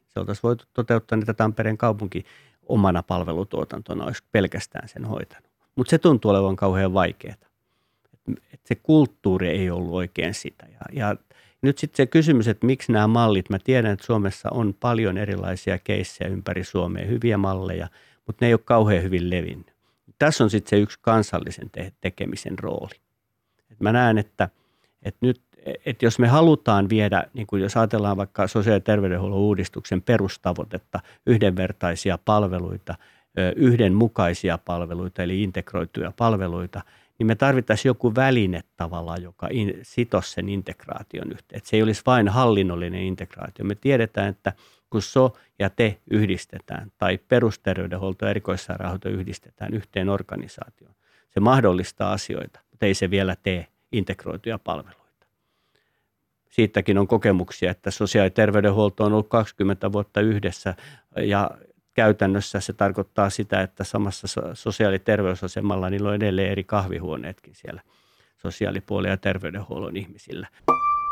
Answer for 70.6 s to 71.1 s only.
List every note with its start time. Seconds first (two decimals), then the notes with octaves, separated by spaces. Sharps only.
70.68 D6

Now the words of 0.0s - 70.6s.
Se oltaisiin voitu toteuttaa niitä Tampereen kaupunki omana palvelutuotantona olisi pelkästään sen hoitanut. Mutta se tuntuu olevan kauhean vaikeaa. Et se kulttuuri ei ollut oikein sitä. Ja, ja nyt sitten se kysymys, että miksi nämä mallit, mä tiedän, että Suomessa on paljon erilaisia keissejä ympäri Suomea, hyviä malleja, mutta ne ei ole kauhean hyvin levinnyt. Tässä on sitten se yksi kansallisen te- tekemisen rooli. Et mä näen, että, että nyt että jos me halutaan viedä, niin kuin jos ajatellaan vaikka sosiaali- ja terveydenhuollon uudistuksen perustavoitetta, yhdenvertaisia palveluita, yhdenmukaisia palveluita, eli integroituja palveluita, niin me tarvittaisiin joku väline tavallaan, joka in, sitosi sen integraation yhteen. Että se ei olisi vain hallinnollinen integraatio. Me tiedetään, että kun so ja te yhdistetään, tai perusterveydenhuolto ja erikoissairaanhoito yhdistetään yhteen organisaatioon, se mahdollistaa asioita, mutta ei se vielä tee integroituja palveluita siitäkin on kokemuksia, että sosiaali- ja terveydenhuolto on ollut 20 vuotta yhdessä ja käytännössä se tarkoittaa sitä, että samassa sosiaali- ja terveysasemalla niillä on edelleen eri kahvihuoneetkin siellä sosiaalipuolen ja terveydenhuollon ihmisillä.